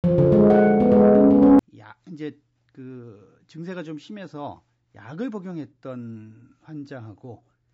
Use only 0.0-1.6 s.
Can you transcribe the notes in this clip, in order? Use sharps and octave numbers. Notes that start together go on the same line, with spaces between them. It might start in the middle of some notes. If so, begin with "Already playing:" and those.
F3
D3
G#3
F#5
B3
G#3
C#4
B3
C#4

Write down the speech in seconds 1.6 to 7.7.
야 이제 그 증세가 좀 심해서 약을 복용했던 환자하고